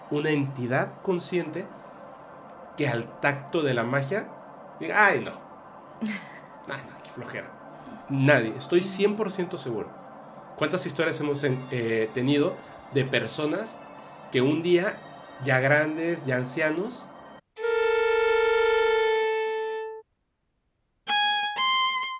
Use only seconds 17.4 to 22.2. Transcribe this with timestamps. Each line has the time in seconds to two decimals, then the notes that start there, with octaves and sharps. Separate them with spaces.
17.63 A4 A#4
21.08 G#5
21.57 C6